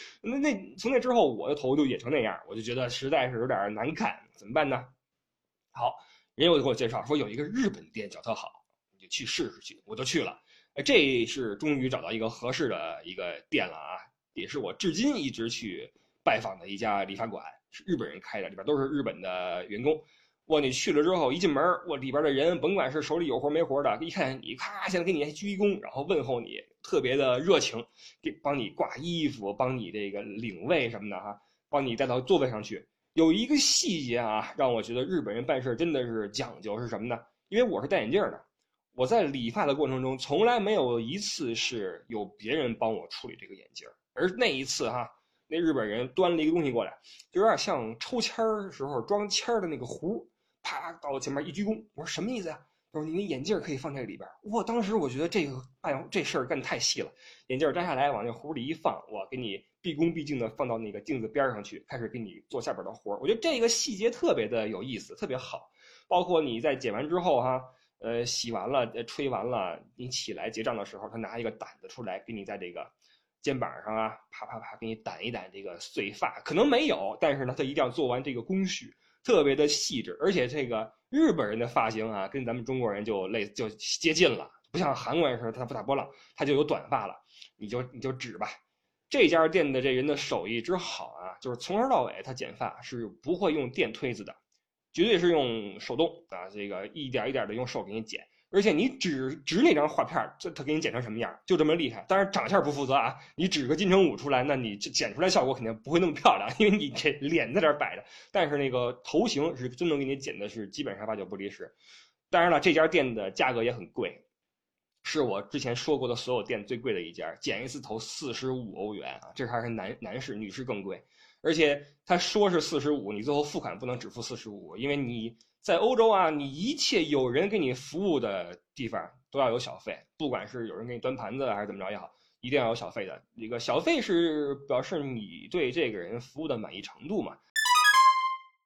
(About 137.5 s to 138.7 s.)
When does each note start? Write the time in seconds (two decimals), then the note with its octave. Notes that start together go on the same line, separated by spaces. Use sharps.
137.56 A6
137.65 B5
137.75 D#6
137.84 G#6
137.94 C6